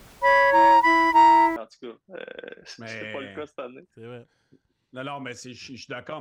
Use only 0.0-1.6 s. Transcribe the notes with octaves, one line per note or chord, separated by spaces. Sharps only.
C#5 B5
E4 A#5
E4 B5
E4 A#5